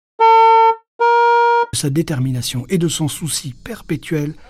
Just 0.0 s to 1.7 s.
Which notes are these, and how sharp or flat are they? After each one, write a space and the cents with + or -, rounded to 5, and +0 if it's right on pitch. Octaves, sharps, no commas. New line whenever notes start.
A4 +45
A#4 +20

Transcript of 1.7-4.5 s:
sa détermination et de son souci perpétuel